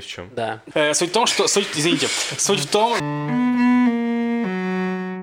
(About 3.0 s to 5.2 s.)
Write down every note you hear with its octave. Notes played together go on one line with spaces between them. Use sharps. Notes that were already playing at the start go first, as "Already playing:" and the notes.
Already playing: D3
B3
B3
A#3
F#3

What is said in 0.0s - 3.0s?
в чем. Да. Э, Суть в том, что... Суть, извините. Суть в том,